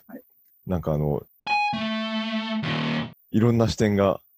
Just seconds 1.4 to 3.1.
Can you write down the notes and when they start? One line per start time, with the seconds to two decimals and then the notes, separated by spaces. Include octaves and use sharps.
1.47 G#5
1.73 A3
2.63 D#2 A#2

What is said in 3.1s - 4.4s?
いろんな視点が